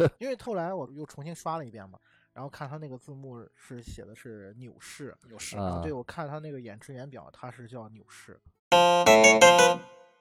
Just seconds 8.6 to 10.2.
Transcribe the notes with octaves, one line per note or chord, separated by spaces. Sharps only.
F3
A2 E5
C#5
F3 C5
B4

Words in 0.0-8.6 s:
因为后来我又重新刷了一遍嘛，然后看他那个字幕是写的是纽氏，纽氏啊，对我看他那个演职员表，他是叫纽氏，